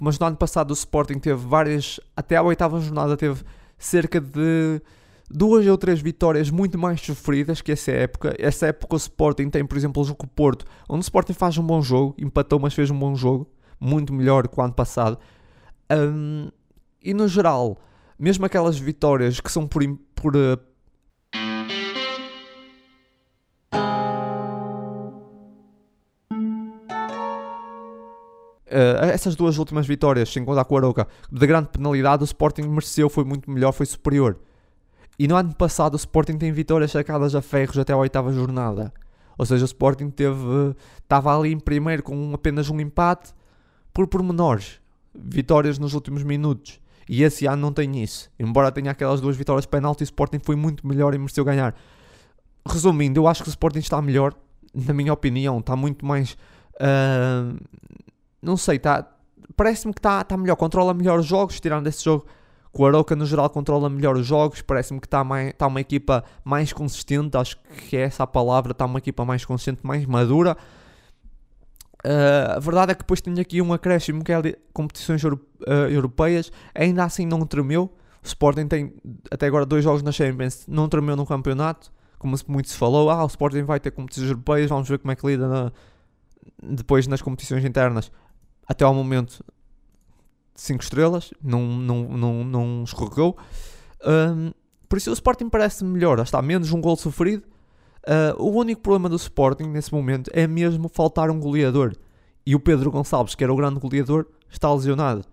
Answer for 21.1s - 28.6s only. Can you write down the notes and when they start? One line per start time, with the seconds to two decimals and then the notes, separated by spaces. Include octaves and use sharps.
21.34 A2
21.70 G3
21.95 C4
23.72 C3 G#3 C4
26.31 A3
26.89 F#4 A4
27.09 A#4 C#5